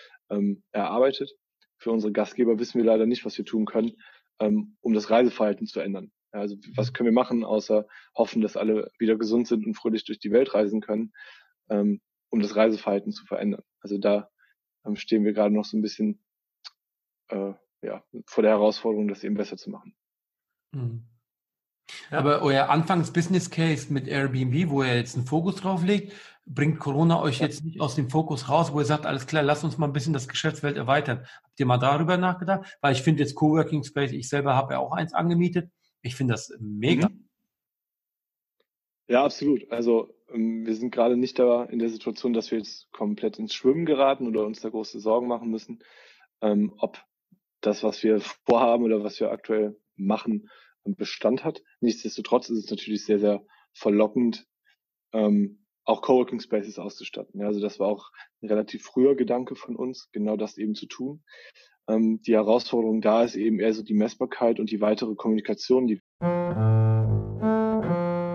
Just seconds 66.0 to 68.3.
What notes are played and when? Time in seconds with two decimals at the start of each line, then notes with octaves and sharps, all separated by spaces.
66.22 F3
66.54 A2
67.08 G#1
67.39 A3
67.83 F3